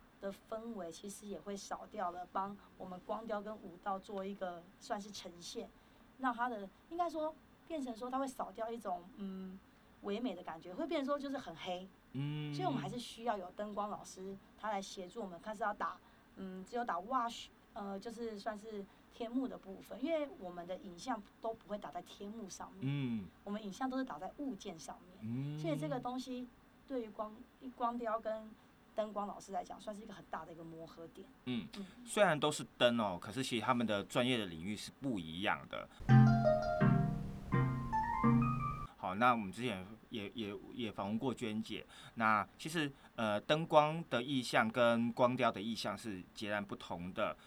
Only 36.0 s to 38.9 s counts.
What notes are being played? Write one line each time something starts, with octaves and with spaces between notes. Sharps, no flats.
C3 F3 A3 G5
F5
D#5
F5
C3 D#3 G3 A#3
C3 F3 A#3 C6
A5
A#5
C6
C3 D#3 A#3 D6
D#6
D6